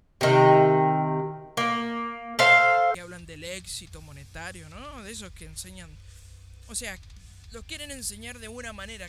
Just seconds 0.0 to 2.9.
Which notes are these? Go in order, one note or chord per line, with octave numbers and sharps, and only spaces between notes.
C3 D#3
A#3
A4 C5 F5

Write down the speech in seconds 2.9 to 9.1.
hablan del éxito monetario, ¿no? De esos que enseñan. O sea, los quieren enseñar de una manera